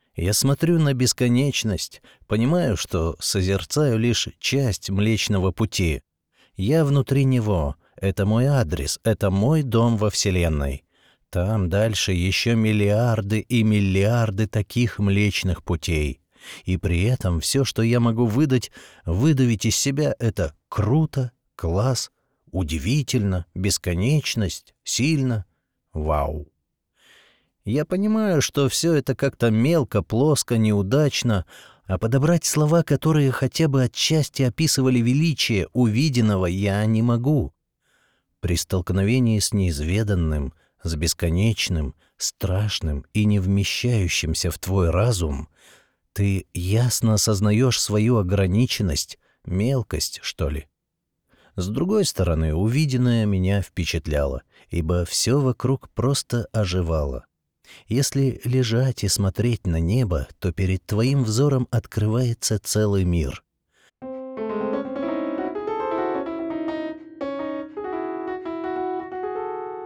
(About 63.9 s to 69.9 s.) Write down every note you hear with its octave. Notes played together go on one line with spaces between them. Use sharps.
C4
A3
G#3
C4
C#4
C4
C#4
E4
D#4
F#4
E4
G#4
A4
C5
E4
F#4
C#4
E4
E4
D#4
D#4
C#4
D#4
G#4
F#4
E4
F#4
E4
F#4
F#4
F#4
F#4
G#4
A4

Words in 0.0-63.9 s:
Я смотрю на бесконечность, понимаю, что созерцаю лишь часть Млечного Пути. Я внутри него, это мой адрес, это мой дом во Вселенной. Там дальше еще миллиарды и миллиарды таких Млечных Путей. И при этом все, что я могу выдать, выдавить из себя, это круто, класс, удивительно, бесконечность, сильно, вау. Я понимаю, что все это как-то мелко, плоско, неудачно, а подобрать слова, которые хотя бы отчасти описывали величие увиденного, я не могу. При столкновении с неизведанным, с бесконечным, страшным и не вмещающимся в твой разум, ты ясно осознаешь свою ограниченность, мелкость, что ли. С другой стороны, увиденное меня впечатляло, ибо все вокруг просто оживало. Если лежать и смотреть на небо, то перед твоим взором открывается целый мир.